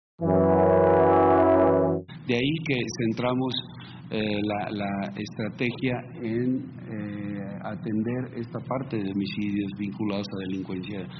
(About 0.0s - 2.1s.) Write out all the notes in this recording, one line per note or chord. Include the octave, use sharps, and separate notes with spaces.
F#2 E3